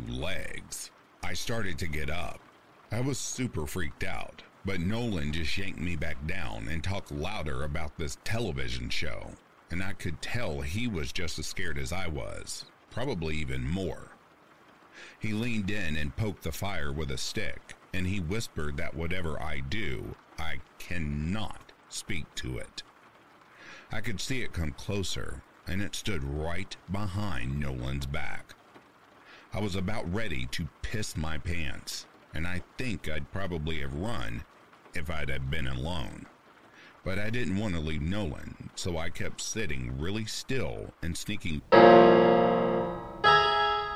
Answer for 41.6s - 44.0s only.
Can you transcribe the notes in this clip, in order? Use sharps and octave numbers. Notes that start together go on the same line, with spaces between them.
C2 A#2 F3 C#4
G#4 E5 G#5 A#5